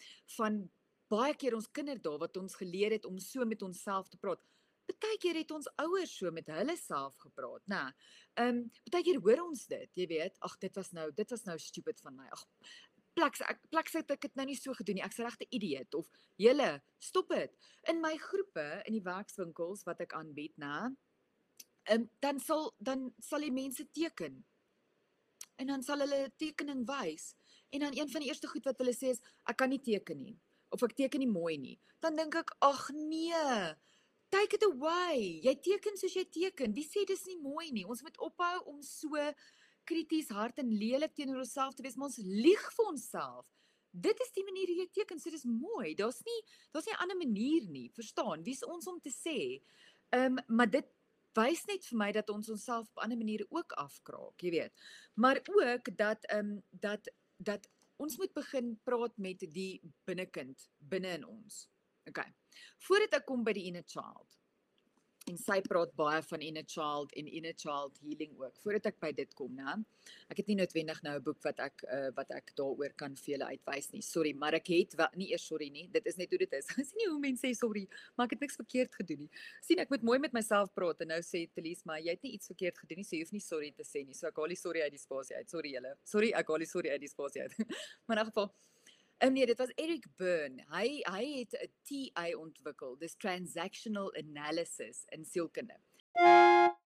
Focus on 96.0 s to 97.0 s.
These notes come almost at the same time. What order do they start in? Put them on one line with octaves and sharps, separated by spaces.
F5 F4 G#5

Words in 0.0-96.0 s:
van baie keer ons kinderdae wat ons geleer het om so met onsself te praat. Partykeer het ons ouers so met hulle self gepraat, nê. Ehm, um, partykeer hoor ons dit, jy weet, ag dit was nou, dit was nou stupid van my. Ag pleks ek pleks het ek dit nou nie so gedoen nie. Ek's regte idioot of julle stop dit. In my groepe in die werkswinkels wat ek aanbied, nê. Ehm um, dan sal dan sal die mense teken. En dan sal hulle 'n tekening wys en dan een van die eerste goed wat hulle sê is ek kan nie teken nie of ek teken nie mooi nie, dan dink ek ag nee. Take it away. Jy teken soos jy teken. Wie sê dis nie mooi nie? Ons moet ophou om so krities hard en lelik teenoor onsself te wees, maar ons lieg vir onsself. Dit is die manier hoe jy teken, so dis mooi. Daar's nie daar's nie 'n ander manier nie. Verstaan? Wie's ons om te sê? Ehm, um, maar dit wys net vir my dat ons onsself op ander maniere ook afkraak, jy weet. Maar ook dat ehm um, dat dat ons moet begin praat met die binnekind binne in ons. OK. Voordat ek kom by die inner child. En sy praat baie van inner child en inner child healing ook. Voordat ek by dit kom, né? Ek het nie noodwendig nou 'n boek wat ek uh, wat ek daaroor kan vir julle uitwys nie. Sorry, maar ek het wel, nie eers sorry nie. Dit is net hoe dit is. Sien nie hoe mense sê sorry, maar ek het niks verkeerd gedoen nie. Sien, ek moet mooi met myself praat en nou sê Telies, maar jy het nie iets verkeerd gedoen nie, so jy hoef nie sorry te sê nie. So ek haal die sorry uit die spasie uit. Sorry julle. Sorry, ek haal die sorry uit die spasie uit. maar in geval Ehm nee, dit was Eric Byrne. Hy hy het 'n TA ontwikkel, dis transactional analysis in sielkunde.